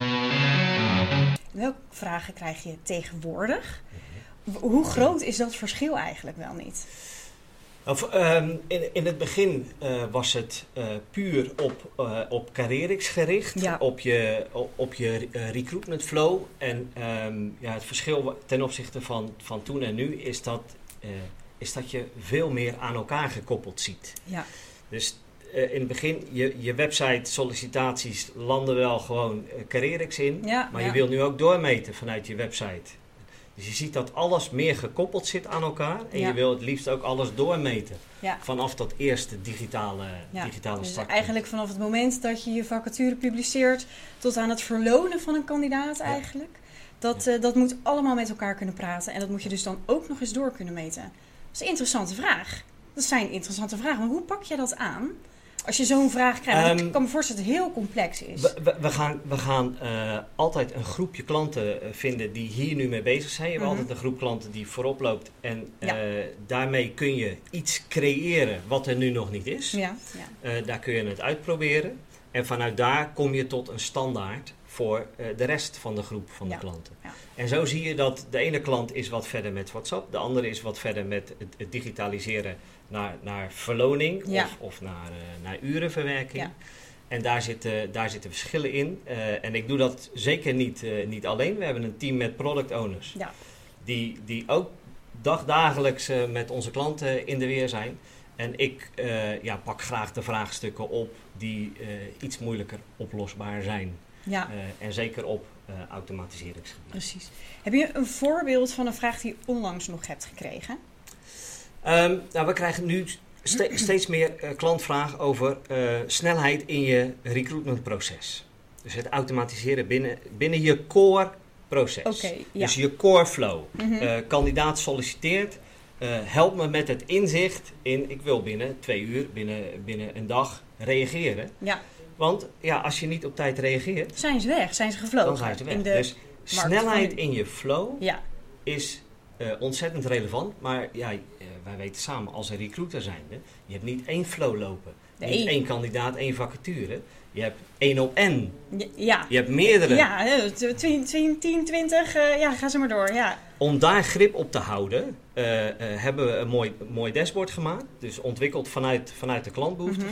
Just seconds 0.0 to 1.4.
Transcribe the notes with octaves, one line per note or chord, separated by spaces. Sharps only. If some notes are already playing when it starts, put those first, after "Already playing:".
Already playing: B2
C#3
F#3
A2
F#2
C#3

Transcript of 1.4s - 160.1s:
En welke vragen krijg je tegenwoordig? W- Hoe groot is dat verschil eigenlijk wel niet? Of, ehm, in, in het begin eh, was het eh, puur op, eh op Carerix gericht, Ja. op je, op, op je recruitment flow. En ehm, ja, het verschil ten opzichte van, van toen en nu is dat, is dat je veel meer aan elkaar gekoppeld ziet. Ja, Dus in het begin, je, je website sollicitaties landen wel gewoon Carerix in. ja, Maar ja. je wil nu ook doormeten vanuit je website. Dus je ziet dat alles meer gekoppeld zit aan elkaar. En Ja. je wil het liefst ook alles doormeten. Ja. Vanaf dat eerste digitale, Ja, digitale Dus eigenlijk vanaf het moment dat je je vacature publiceert tot aan het verlonen van een kandidaat eigenlijk. Dat, eh, dat moet allemaal met elkaar kunnen praten. En dat moet je dus dan ook nog eens door kunnen meten. Dat is een interessante vraag. Dat zijn interessante vragen. Maar hoe pak je dat aan? Als je zo'n vraag krijgt. Want Ehm, ik kan me voorstellen dat het heel complex is. We, gaan, we gaan eh, altijd een groepje klanten eh, vinden die hier nu mee bezig zijn. Je hebt Mhm. altijd een groep klanten die voorop loopt. En Ja. eh, daarmee kun je iets creëren wat er nu nog niet is. Ja, ja. Daar kun je het uitproberen. En vanuit daar kom je tot een standaard voor eh, de rest van de groep van Ja. de klanten. Ja. En zo zie je dat de ene klant is wat verder met WhatsApp, de andere is wat verder met het, het digitaliseren naar, naar verloning Ja. of, of naar, eh, naar urenverwerking. En daar zitten, daar zitten verschillen in. Eh, en ik doe dat zeker niet, niet alleen. We hebben een team met product owners. Ja. Die, die ook dagdagelijks met onze klanten in de weer zijn. En ik ja, pak graag de vraagstukken op die iets moeilijker oplosbaar zijn. Ja, Eh, en zeker op eh, automatiseringsgebied. precies. Heb je een voorbeeld van een vraag die je onlangs nog hebt gekregen? Ehm, nou, we krijgen nu ste- steeds meer eh, klantvraag over snelheid in je recruitmentproces. Dus het automatiseren binnen, binnen je core proces. Ja. Dus je core flow. Mhm. Eh, kandidaat solliciteert. help me met het inzicht in, ik wil binnen twee uur, binnen, binnen een dag reageren. ja, Want ja, als je niet op tijd reageert, zijn ze weg? Zijn ze gevlogen? dan zijn ze weg. In de... Dus snelheid in je flow Ja, is eh, ontzettend relevant. Maar ja, eh, wij weten samen als een recruiter zijnde, je hebt niet één flow lopen. Nee. Niet één kandidaat, één vacature. Je hebt één op N. ja. Je hebt meerdere. Ja, eh, tw- tw- tw- 10, 20, eh, ja, ga ze maar door. Ja, Om daar grip op te houden, eh, eh, hebben we een mooi, mooi dashboard gemaakt. Dus ontwikkeld vanuit, vanuit de klantbehoefte, Mhm.